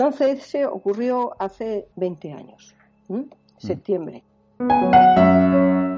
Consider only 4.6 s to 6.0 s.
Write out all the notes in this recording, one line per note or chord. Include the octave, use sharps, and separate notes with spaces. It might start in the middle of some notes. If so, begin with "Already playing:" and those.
Already playing: B3
G#5
F#3
F#5
F#2 E5
C#4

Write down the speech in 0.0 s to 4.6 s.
11S ocurrió hace 20 años, mm. septiembre.